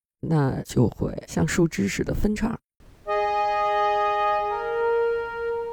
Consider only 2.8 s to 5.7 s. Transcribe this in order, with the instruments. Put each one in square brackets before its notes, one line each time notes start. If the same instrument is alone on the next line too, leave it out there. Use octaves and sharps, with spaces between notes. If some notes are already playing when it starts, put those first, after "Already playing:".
[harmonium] G#4 D#5
A#4